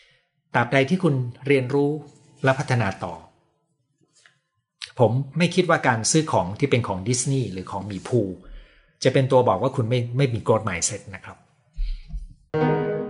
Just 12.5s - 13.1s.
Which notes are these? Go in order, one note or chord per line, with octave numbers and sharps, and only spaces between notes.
D#3
B3
G#3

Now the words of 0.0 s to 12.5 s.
ตราบใดที่คุณเรียนรู้และพัฒนาต่อผมไม่คิดว่าการซื้อของที่เป็นของดิสนีย์หรือของมีพูจะเป็นตัวบอกว่าคุณไม่ไม่มีโกรธหมายเซ็ตนะครับ